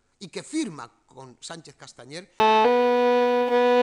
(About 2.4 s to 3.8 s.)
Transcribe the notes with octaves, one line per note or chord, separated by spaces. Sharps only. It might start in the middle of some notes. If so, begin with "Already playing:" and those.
Already playing: A3
B3
B3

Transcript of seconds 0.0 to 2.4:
y que firma con Sánchez Castañer,